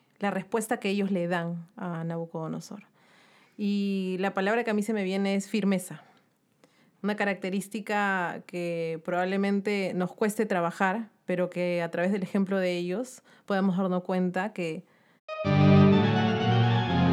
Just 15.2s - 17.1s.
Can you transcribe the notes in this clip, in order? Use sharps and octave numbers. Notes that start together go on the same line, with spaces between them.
D#5
G2 D3 G3 D5
D#5
D#5
A2 F#3 A5
G#5
F#5
F5
A#2 F#3 F#5
G5
G#5
A5
G#5
F2 C3 F3 G#3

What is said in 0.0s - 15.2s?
la respuesta que ellos le dan a Nabucodonosor. Y la palabra que a mí se me viene es firmeza. Una característica que probablemente nos cueste trabajar, pero que a través del ejemplo de ellos podemos darnos cuenta que